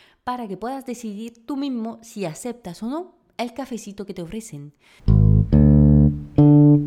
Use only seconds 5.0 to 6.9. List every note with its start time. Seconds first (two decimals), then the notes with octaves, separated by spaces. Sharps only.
5.08 G#1
5.53 D2
6.38 D3